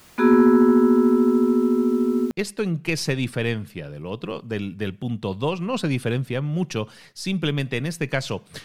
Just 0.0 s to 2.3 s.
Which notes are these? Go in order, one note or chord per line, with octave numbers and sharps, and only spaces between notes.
A#3 B3 F#4 G#4 E6